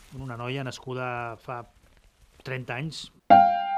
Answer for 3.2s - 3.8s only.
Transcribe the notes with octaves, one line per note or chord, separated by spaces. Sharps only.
F5 G5